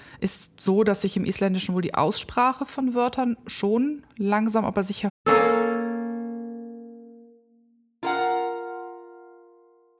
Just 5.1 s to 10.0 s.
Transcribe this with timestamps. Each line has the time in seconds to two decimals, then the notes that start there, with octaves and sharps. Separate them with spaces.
5.26 A#3 C#4 A4
8.03 F4 A#4 F#5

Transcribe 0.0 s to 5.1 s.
ist so, dass sich im Isländischen wohl die Aussprache von Wörtern schon langsam, aber sicher